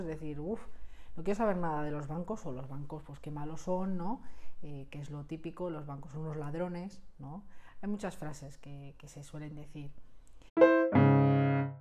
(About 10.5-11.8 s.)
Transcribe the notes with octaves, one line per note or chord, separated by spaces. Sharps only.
E4 C5
G#2 C#3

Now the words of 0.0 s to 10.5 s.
Es decir, uff, no quiero saber nada de los bancos o los bancos, pues qué malos son, ¿no? Eh, que es lo típico, los bancos son unos ladrones, ¿no? Hay muchas frases que se suelen decir.